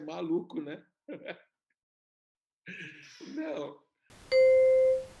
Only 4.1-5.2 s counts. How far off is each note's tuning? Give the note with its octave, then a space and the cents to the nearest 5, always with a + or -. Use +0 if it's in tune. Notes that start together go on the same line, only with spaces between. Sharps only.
C5 -10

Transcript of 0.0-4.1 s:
maluco, né? Não,